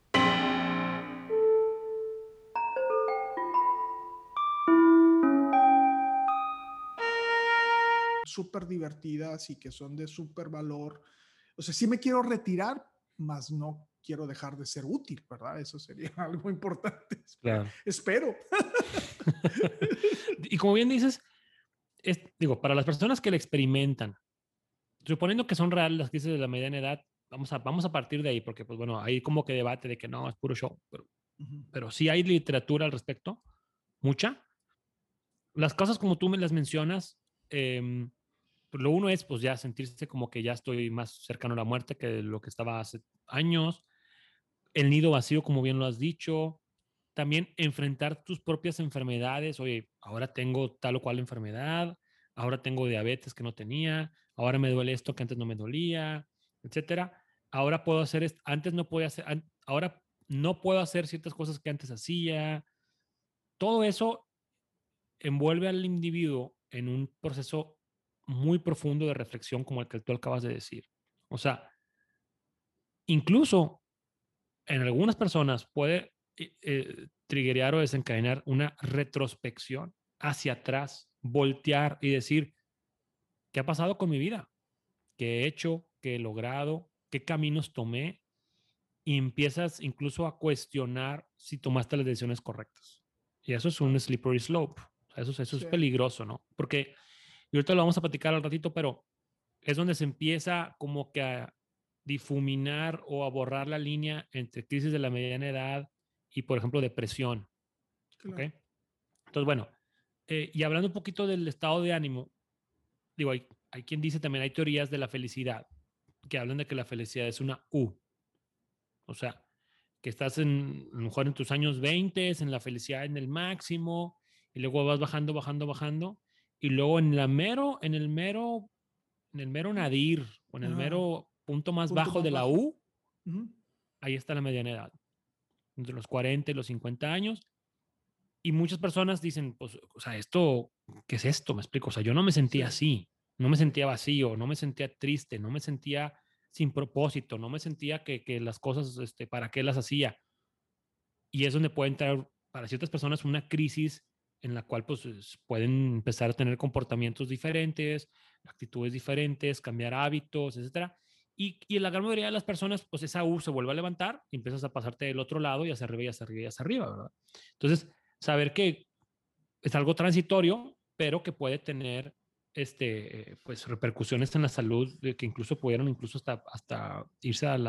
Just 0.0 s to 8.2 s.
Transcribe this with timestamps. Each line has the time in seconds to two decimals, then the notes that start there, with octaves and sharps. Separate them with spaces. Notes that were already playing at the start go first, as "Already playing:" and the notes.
0.14 A#1 C4 C6 B6 F#7
1.30 A4
2.56 A#5
2.76 C5
2.90 A4
3.08 G5
3.37 F4
3.54 B5
4.37 D6
4.68 E4
5.23 C#4
5.53 G5
6.28 D#6
6.99 A#4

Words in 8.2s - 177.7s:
súper divertidas y que son de súper valor. O sea, sí me quiero retirar, más no quiero dejar de ser útil, ¿verdad? Eso sería algo importante. Claro. Espero. y como bien dices, es, digo, para las personas que le experimentan, suponiendo que son reales las crisis de la mediana edad, vamos a, vamos a partir de ahí, porque pues bueno, hay como que debate de que no, es puro show, pero, pero sí hay literatura al respecto, mucha. Las cosas como tú me las mencionas, eh, lo uno es pues ya sentirse como que ya estoy más cercano a la muerte que lo que estaba hace años. El nido vacío, como bien lo has dicho, también enfrentar tus propias enfermedades, oye, ahora tengo tal o cual enfermedad, ahora tengo diabetes que no tenía, ahora me duele esto que antes no me dolía, etcétera. Ahora puedo hacer antes no podía hacer, ahora no puedo hacer ciertas cosas que antes hacía. Todo eso envuelve al individuo en un proceso muy profundo de reflexión como el que tú acabas de decir. O sea, incluso en algunas personas puede eh, eh, o desencadenar una retrospección hacia atrás, voltear y decir, ¿qué ha pasado con mi vida? ¿Qué he hecho? ¿Qué he logrado? ¿Qué caminos tomé? Y empiezas incluso a cuestionar si tomaste las decisiones correctas. Y eso es un slippery slope. Eso, eso es peligroso, ¿no? Porque, y ahorita lo vamos a platicar al ratito, pero es donde se empieza como que a, difuminar o a borrar la línea entre crisis de la mediana edad y, por ejemplo, depresión. Entonces, bueno, eh, y hablando un poquito del estado de ánimo, digo, hay, hay quien dice también, hay teorías de la felicidad que hablan de que la felicidad es una U. O sea, que estás en, a lo mejor en tus años 20, en la felicidad en el máximo, y luego vas bajando, bajando, bajando, y luego en la mero, en el mero, en el mero nadir, o en el mero punto más bajo de la U, ahí está la mediana edad, entre los 40 y los 50 años. Y muchas personas dicen, pues, o sea, esto, ¿qué es esto? Me explico, o sea, yo no me sentía así, no me sentía vacío, no me sentía triste, no me sentía sin propósito, no me sentía que, que las cosas, este, ¿para qué las hacía? Y es donde puede entrar para ciertas personas una crisis en la cual pues pueden empezar a tener comportamientos diferentes, actitudes diferentes, cambiar hábitos, etcétera. Y, y la gran mayoría de las personas, pues esa U se vuelve a levantar y empiezas a pasarte del otro lado y hacia arriba y hacia arriba y hacia arriba, ¿verdad? Entonces, saber que es algo transitorio, pero que puede tener este, pues, repercusiones en la salud que incluso pudieron incluso hasta, hasta irse a la,